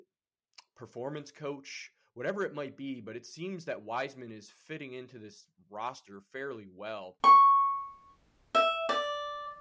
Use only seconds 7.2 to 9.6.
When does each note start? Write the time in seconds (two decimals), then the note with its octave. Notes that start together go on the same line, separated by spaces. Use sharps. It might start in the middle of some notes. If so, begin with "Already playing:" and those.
7.24 C#6
8.55 E5
8.89 D5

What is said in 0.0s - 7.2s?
performance coach whatever it might be. But it seems that Wiseman is fitting into this roster fairly well.